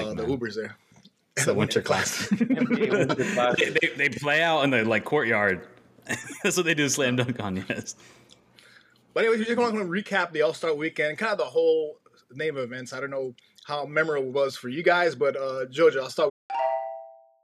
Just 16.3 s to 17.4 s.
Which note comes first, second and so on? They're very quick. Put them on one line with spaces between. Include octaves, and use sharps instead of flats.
G5 A#5 E5